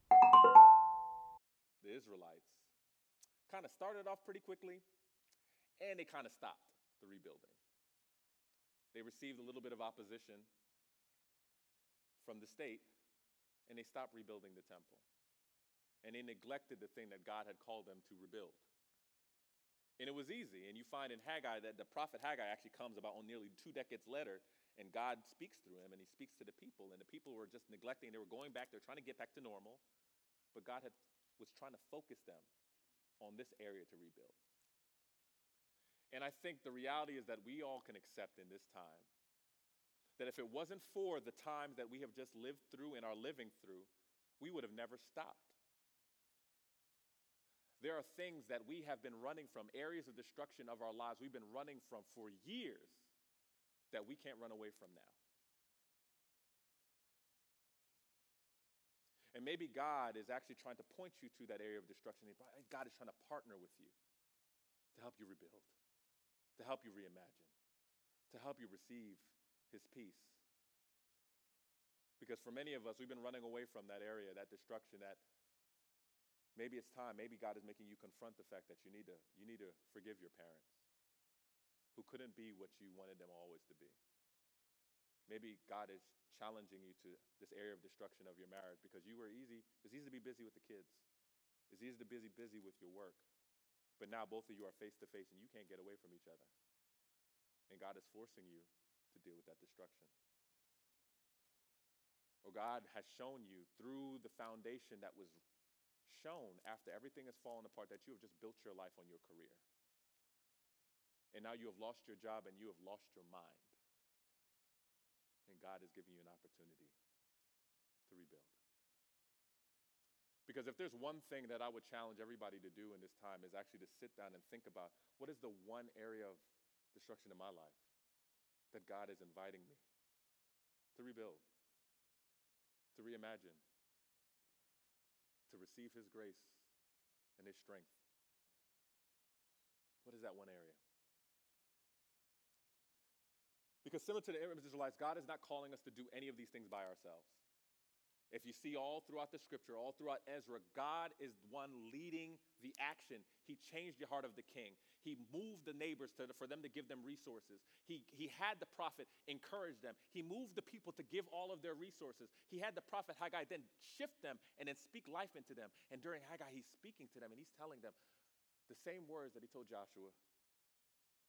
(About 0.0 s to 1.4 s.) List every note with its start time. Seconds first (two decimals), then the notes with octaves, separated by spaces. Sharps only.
0.11 F#5
0.22 A#5
0.33 C6
0.44 B4
0.55 A5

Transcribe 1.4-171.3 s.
the Israelites, kind of started off pretty quickly and they kind of stopped the rebuilding. They received a little bit of opposition from the state and they stopped rebuilding the temple. And they neglected the thing that God had called them to rebuild. And it was easy. And you find in Haggai that the prophet Haggai actually comes about on nearly two decades later, and God speaks through him, and he speaks to the people. And the people were just neglecting, they were going back, they were trying to get back to normal. But God had, was trying to focus them on this area to rebuild. And I think the reality is that we all can accept in this time that if it wasn't for the times that we have just lived through and are living through, we would have never stopped. There are things that we have been running from, areas of destruction of our lives we've been running from for years that we can't run away from now. And maybe God is actually trying to point you to that area of destruction. God is trying to partner with you to help you rebuild, to help you reimagine, to help you receive His peace. Because for many of us, we've been running away from that area, that destruction, that Maybe it's time. Maybe God is making you confront the fact that you need to, you need to forgive your parents who couldn't be what you wanted them always to be. Maybe God is challenging you to this area of destruction of your marriage because you were easy. It's easy to be busy with the kids. It's easy to be busy, busy with your work. But now both of you are face to face and you can't get away from each other. And God is forcing you to deal with that destruction. Or God has shown you through the foundation that was shown after everything has fallen apart that you have just built your life on your career. And now you have lost your job and you have lost your mind. And God is giving you an opportunity to rebuild. Because if there's one thing that I would challenge everybody to do in this time is actually to sit down and think about what is the one area of destruction in my life that God is inviting me to rebuild, to reimagine, to receive His grace and His strength. What is that one area? Because similar to the Israelites, God is not calling us to do any of these things by ourselves. If you see all throughout the scripture, all throughout Ezra, God is the one leading the action. He changed the heart of the king. He moved the neighbors to, for them to give them resources. He, he had the prophet encourage them. He moved the people to give all of their resources. He had the prophet Haggai then shift them and then speak life into them. And during Haggai, he's speaking to them and he's telling them the same words that he told Joshua